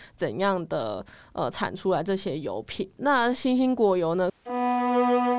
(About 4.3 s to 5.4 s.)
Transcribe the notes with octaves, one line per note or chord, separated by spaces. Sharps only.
B3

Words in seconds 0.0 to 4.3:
怎样的，呃，产出来这些油品。那星星果油呢？